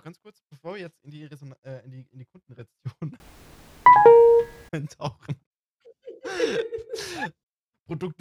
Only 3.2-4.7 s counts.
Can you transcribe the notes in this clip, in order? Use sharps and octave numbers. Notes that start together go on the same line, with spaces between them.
B5
G#5
A#4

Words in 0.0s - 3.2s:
auch ganz kurz, bevor wir jetzt in die, Reson äh, in die, in die Kundenrezension